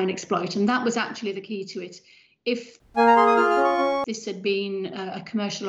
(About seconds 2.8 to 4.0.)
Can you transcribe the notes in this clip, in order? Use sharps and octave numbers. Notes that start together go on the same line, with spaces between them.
A#3 G#5
A#5
G#4 C6
D#6
F4 F6
F6
C#4
C#6
C#4